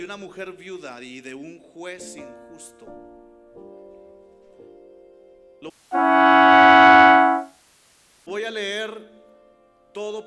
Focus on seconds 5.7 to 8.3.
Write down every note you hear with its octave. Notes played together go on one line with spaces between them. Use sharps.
C#4 E4 F#5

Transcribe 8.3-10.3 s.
voy a leer todo